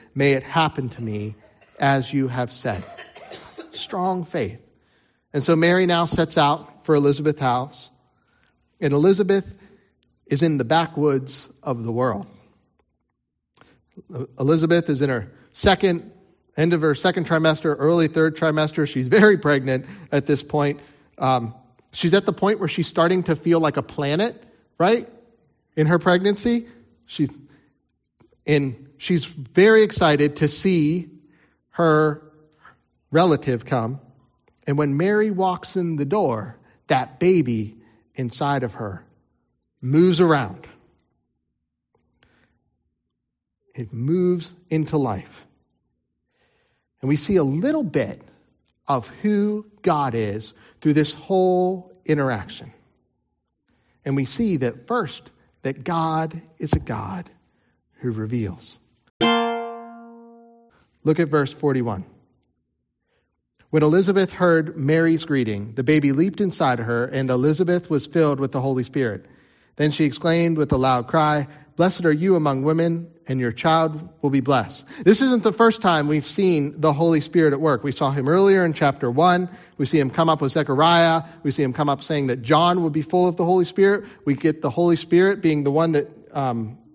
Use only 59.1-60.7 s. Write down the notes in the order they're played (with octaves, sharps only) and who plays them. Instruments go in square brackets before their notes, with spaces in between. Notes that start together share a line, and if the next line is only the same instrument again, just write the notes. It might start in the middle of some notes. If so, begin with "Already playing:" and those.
[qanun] A#3 G5 A5 C6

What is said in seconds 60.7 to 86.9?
Look at verse 41. When Elizabeth heard Mary's greeting, the baby leaped inside her, and Elizabeth was filled with the Holy Spirit. Then she exclaimed with a loud cry, Blessed are you among women, and your child will be blessed. This isn't the first time we've seen the Holy Spirit at work. We saw him earlier in chapter 1. We see him come up with Zechariah. We see him come up saying that John will be full of the Holy Spirit. We get the Holy Spirit being the one that, um,